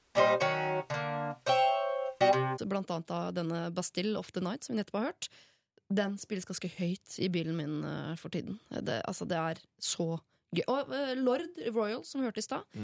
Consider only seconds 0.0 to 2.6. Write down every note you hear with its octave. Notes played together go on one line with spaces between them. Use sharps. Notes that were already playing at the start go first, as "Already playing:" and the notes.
A#2 G3 D#4 C5
D#3 F#3 C#4 F#4
D3 A#3
C5 C#5 E5 G5
G3 B3 F#4 G4
C3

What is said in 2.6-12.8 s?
Blant annet av denne Bastille of the Night, som vi nettopp har hørt. Den spilles ganske høyt i bilen min for tiden. Det, altså, det er så. Og eh, Lord Royal, som vi hørte i stad,